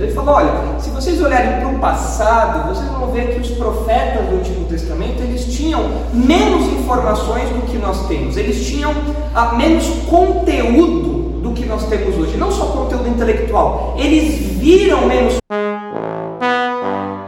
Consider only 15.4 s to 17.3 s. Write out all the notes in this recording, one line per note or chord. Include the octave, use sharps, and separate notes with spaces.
G#3
A1
B3
G2